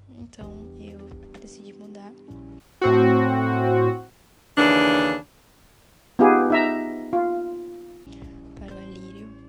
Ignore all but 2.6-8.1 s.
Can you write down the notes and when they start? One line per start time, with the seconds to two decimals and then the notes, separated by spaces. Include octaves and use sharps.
2.81 A2 C4 F#4
4.58 D#2 C#3 E3 D4
6.19 B3 D#4 F4 G4 G#4
6.50 D#4 E5 A#5
7.13 F4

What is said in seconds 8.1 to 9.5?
para o Alírio.